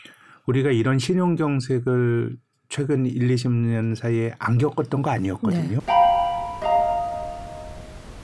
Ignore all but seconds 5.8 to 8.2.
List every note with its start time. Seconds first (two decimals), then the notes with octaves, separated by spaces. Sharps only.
5.88 F5 G5 A#5 B5
6.62 D#5 F5 A#5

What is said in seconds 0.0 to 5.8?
우리가 이런 신용 경색을 최근 1, 20년 사이에 안 겪었던 거 아니었거든요.